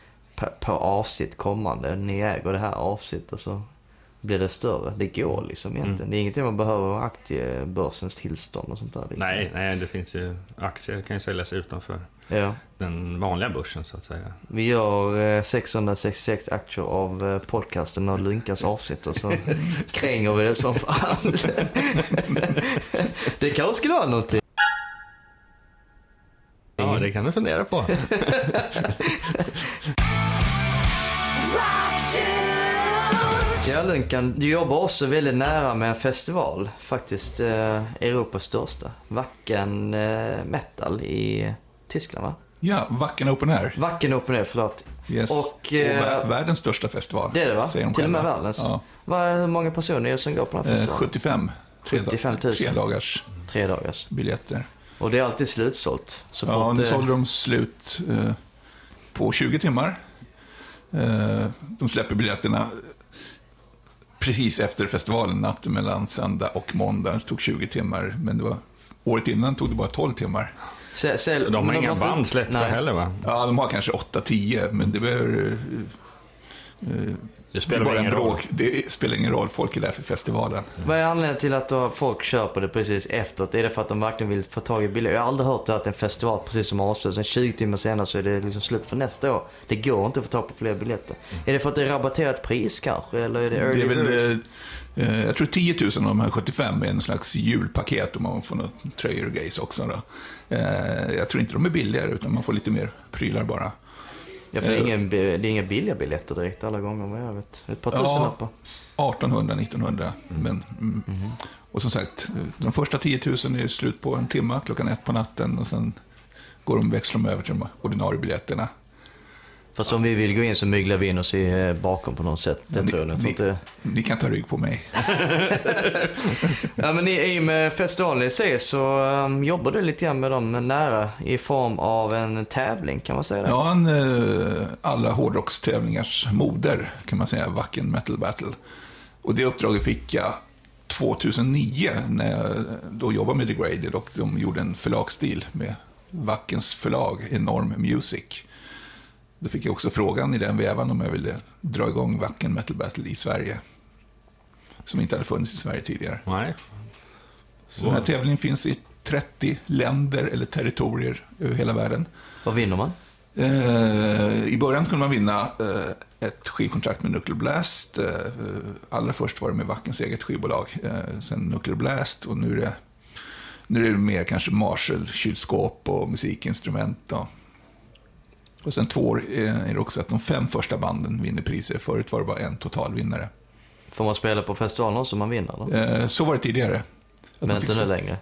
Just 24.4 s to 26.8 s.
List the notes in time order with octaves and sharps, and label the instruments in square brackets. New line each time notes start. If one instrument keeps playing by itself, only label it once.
[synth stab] G#5 A5 F6 F#6 G#6 A#6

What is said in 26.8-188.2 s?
Ja, det kan du fundera på. Ja, Lunkan, du jobbar också väldigt nära med en festival. Faktiskt eh, Europas största. Wacken eh, Metal i Tyskland va? ja, Wacken Open Air. Wacken Open Air, förlåt. Yes. Och, eh, vär- världens största festival. Det är det va? Till och med världens. Ja. Vad, hur många personer är det som går på den här Eh, festivalen? 75. Tre, 75 000. tre dagars Tre dagars. biljetter. Och det är alltid slutsålt. Så Ja, fort, nu eh, sålde de slut eh, på 20 timmar. De släpper biljetterna precis efter festivalen, natten mellan söndag och måndag. Det tog 20 timmar, men det var, året innan tog det bara 12 timmar. sä- sälj- De har inga band släppta heller va? Ja, de har kanske 8-10, men det behöver... Det Det, spelar bara väl en ingen roll. bråk. det spelar ingen roll, folk är där för festivalen. Vad är anledningen till att då folk köper det precis efteråt? Är det för att de verkligen vill få tag i biljetter? Jag har aldrig hört det att en festival precis som avslutas, sen 20 timmar senare så är det liksom slut för nästa år. Det går inte att få tag på fler biljetter. Är det för att det är rabatterat pris kanske? Eller är det early Det är väl, eh, eh, jag tror 10 000 av de här 75 är en slags julpaket och man får några tröjor och grejs också. Då. Eh, jag tror inte de är billigare, utan man får lite mer prylar bara. Ja, för det är, eh, ingen, det är inga billiga biljetter direkt alla gånger vad jag vet. Ett par tusenlappar. 1800, 1900. Men, mm. Och som sagt, de första 10 000 är slut på en timme, klockan ett på natten. Och sen går de, växlar de över till de ordinarie biljetterna. Fast om vi vill gå in så myglar vi in oss i, eh, bakom på något sätt. Det Ni- tror jag. jag tror ni- inte... Ni kan ta rygg på mig. Ja, men i, i och med festivalen i sig så um, jobbar du lite grann med dem nära i form av en tävling, kan man säga det? Ja, en eh, alla hårdrockstävlingars moder kan man säga, Wacken Metal Battle. Och det uppdraget fick jag 2009 när jag då jobbade med Degraded och de gjorde en förlagsstil med Wackens förlag, Enorm Music. Då fick jag också frågan i den vävan om jag ville dra igång Wacken Metal Battle i Sverige. Som inte hade funnits i Sverige tidigare. Nej. Så den här tävlingen finns i 30 länder eller territorier över hela världen. Vad vinner man? Eh, I början kunde man vinna eh, ett skivkontrakt med Nuclear Blast. Eh, allra först var det med Wackens eget skivbolag. Eh, sen Nuclear Blast och nu är det, nu är det mer kanske Marshall, kylskåp och musikinstrument. Då. Och sen två år eh, är det också att de fem första banden vinner priser. Förut var det bara en totalvinnare. Får man spela på festivalen om man vinner? Då? Eh, så var det tidigare. Att Men inte nu längre?